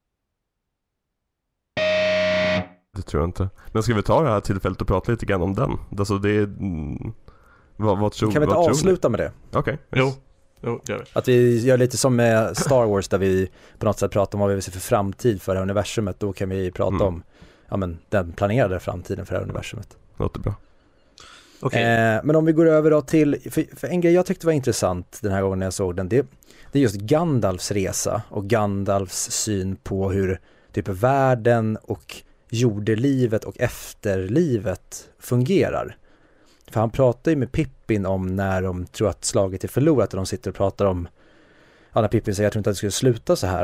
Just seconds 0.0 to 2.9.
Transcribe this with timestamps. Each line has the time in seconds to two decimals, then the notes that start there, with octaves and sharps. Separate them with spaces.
1.78 F#2 D#5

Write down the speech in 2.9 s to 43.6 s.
det tror jag inte. Men ska vi ta det här tillfället och prata lite grann om den? Alltså det är... Mm, vad, vad tror Kan vi inte avsluta med det? Okej. Jo, jo det gör vi. Att vi gör lite som med Star Wars där vi på något sätt pratar om vad vi vill se för framtid för det här universumet. Då kan vi prata Mm. om ja, men, den planerade framtiden för det här universumet. Låter bra. Okay. Eh, men om vi går över då till, för, för en grej jag tyckte var intressant den här gången när jag såg den, det, det är just Gandalfs resa och Gandalfs syn på hur typ världen och jordelivet och efterlivet fungerar. För han pratar ju med Pippin om när de tror att slaget är förlorat och de sitter och pratar om Ja, när Pippin säger jag tror inte att det skulle sluta så här